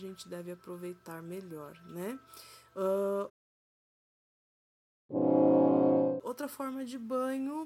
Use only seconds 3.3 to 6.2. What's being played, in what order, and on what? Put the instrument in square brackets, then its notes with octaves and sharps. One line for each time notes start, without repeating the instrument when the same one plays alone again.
[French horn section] G#2 B2 F3 C#4 D#4 C5